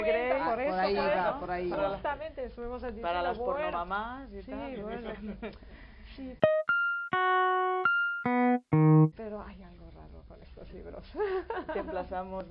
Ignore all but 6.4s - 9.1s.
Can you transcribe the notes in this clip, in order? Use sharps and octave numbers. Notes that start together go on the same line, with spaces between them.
D#5
F6
F#4
F6
B3
D#3